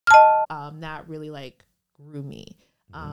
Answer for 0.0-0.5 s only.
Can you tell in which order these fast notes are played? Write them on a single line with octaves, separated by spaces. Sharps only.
F6 A5 D#5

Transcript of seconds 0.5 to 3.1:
Um, that really like grew me. Mm-hmm.